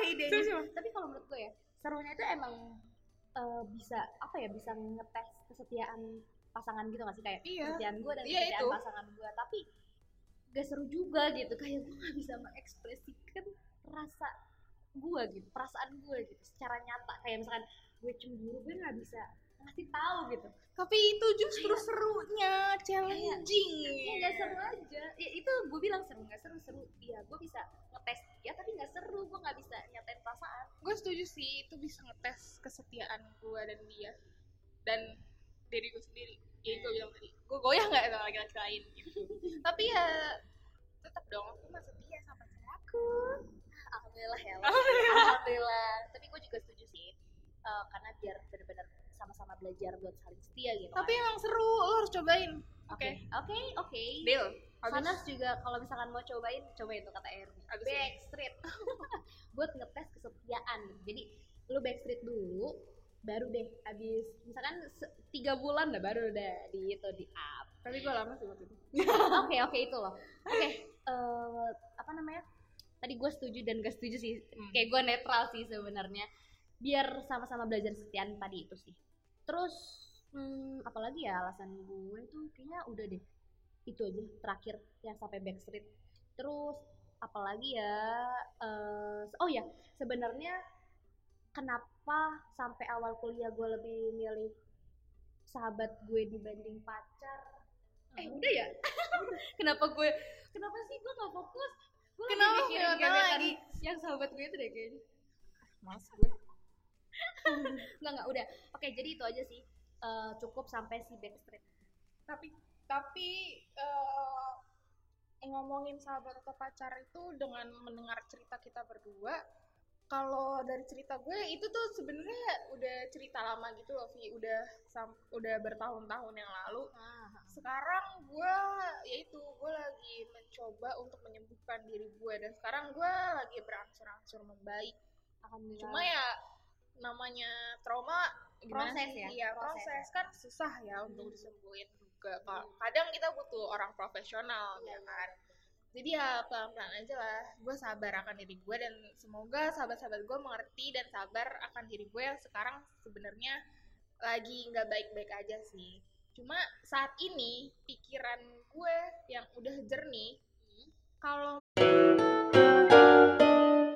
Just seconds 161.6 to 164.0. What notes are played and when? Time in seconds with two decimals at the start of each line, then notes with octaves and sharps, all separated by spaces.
161.77 E3 F#3
162.18 A4
162.53 F#3 C4 F#4 G5
162.90 F#2 D4 A#4 F5 F#5 G#5
163.39 D4 D#5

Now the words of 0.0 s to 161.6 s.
idenya Coba, coba. tapi kalau menurut gue ya serunya itu emang eh, bisa apa ya bisa ngetes kesetiaan pasangan gitu gak sih kayak Iya. kesetiaan gue dan Iya, kesetiaan itu. pasangan gue tapi gak seru juga gitu. Kayak gue gak bisa mengekspresikan rasa gue gitu perasaan gue gitu secara nyata. Kayak misalkan gue cemburu gue nggak bisa ngasih tahu gitu. Tapi itu justru serunya, challenging. ya nggak seru aja. Ya itu gue bilang seru nggak seru seru. Iya gue bisa ngetes ya tapi nggak seru. Gue nggak bisa nyatain perasaan. Gue setuju sih itu bisa ngetes kesetiaan gue dan dia. Dan diri gue sendiri. Ya gue bilang tadi, gue goyah nggak sama laki-laki lain gitu. Tapi ya tetap dong aku masih setia sama pacar aku. Alhamdulillah ya. Alhamdulillah. Tapi gue juga setuju sih. eh, karena biar benar-benar sama-sama belajar buat saling setia gitu. Tapi emang seru, lo harus cobain. kan. Oke. Oke, oke. Deal. Habis. Sanas juga kalau misalkan mau cobain, cobain tuh kata ini. Backstreet. buat ngetes kesetiaan. Jadi lu backstreet dulu, baru deh abis misalkan tiga bulan dah baru udah di itu di up. Tapi gue lama sih waktu itu. Oke oke itu loh. Oke eh, apa namanya? Tadi gue setuju dan gak setuju sih. Hmm. Kayak gue netral sih sebenarnya. Biar sama-sama belajar kesetiaan tadi itu sih. Terus hmm, apalagi ya alasan gue tuh kayaknya udah deh. Itu aja terakhir yang sampai backstreet. Terus apalagi ya eh, oh ya sebenarnya kenapa sampai awal kuliah gue lebih milih sahabat gue dibanding pacar. Eh udah ya? Kenapa gue kenapa sih gue gak fokus? Gue lagi Kenapa? mikirin Kenapa gebetan lagi? yang sahabat gue itu deh kayaknya. Mas gue. nggak nggak udah. Oke jadi itu aja sih. Eh, cukup sampai si backstreet. Tapi tapi eh, ngomongin sahabat atau pacar itu dengan mendengar cerita kita berdua kalau dari cerita gue itu tuh sebenarnya udah cerita lama gitu loh Vi udah sam- udah bertahun-tahun yang lalu. Sekarang gue yaitu gue lagi mencoba untuk menyembuhkan diri gue dan sekarang gue lagi berangsur-angsur membaik. Alhamdulillah. Cuma ya namanya trauma gimana Proses sih? ya, Iya, proses proses, kan susah ya untuk Hmm. disembuhin juga Ka- kadang kita butuh orang profesional ya Iya, kan jadi ya pelan-pelan aja lah. Gue sabar akan diri gue dan semoga sahabat-sahabat gue mengerti dan sabar akan diri gue yang sekarang sebenarnya lagi nggak baik-baik aja sih. Cuma saat ini pikiran gue yang udah jernih kalau